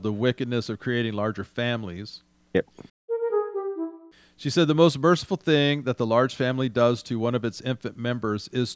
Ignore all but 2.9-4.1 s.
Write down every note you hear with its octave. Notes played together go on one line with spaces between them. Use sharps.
A#4
A#4
G#4
G4
E4